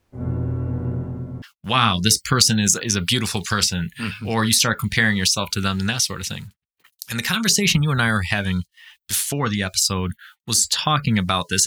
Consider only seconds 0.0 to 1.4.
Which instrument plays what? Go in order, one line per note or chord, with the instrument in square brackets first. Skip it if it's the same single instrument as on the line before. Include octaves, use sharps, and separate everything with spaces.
[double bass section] F1 B2